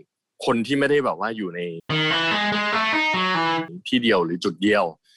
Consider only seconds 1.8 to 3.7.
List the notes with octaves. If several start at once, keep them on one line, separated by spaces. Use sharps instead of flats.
D#3
E3
G#3
G#3
A3
D#4
F#3
E3